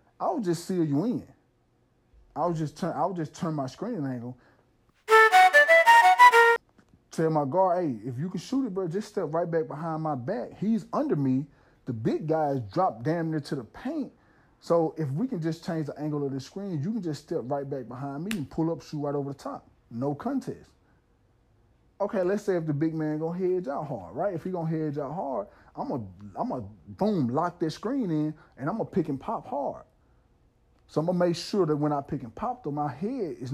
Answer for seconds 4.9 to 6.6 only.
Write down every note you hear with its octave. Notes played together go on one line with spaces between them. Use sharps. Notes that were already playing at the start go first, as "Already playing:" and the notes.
A4
F#5
D5
E5
A#5
F#5
B5
A#4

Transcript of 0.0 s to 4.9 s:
I would just seal you in. I would just turn I would just turn my screening angle,